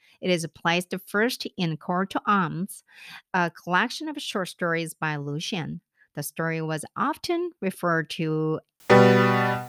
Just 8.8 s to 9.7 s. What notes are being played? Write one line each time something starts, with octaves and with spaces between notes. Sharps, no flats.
B2 G3 B3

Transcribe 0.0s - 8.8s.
It is placed first in Court to Arms, a collection of short stories by Lucian. The story was often referred to